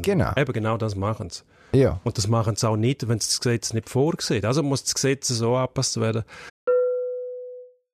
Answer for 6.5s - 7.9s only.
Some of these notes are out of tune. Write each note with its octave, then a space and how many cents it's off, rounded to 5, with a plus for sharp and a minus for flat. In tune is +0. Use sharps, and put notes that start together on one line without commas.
B4 +15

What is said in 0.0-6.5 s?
Genau. Eben genau das machen sie. Ja. Und das machen sie auch nicht, wenn es das Gesetz nicht vorsieht. Also muss das Gesetz so angepasst werden,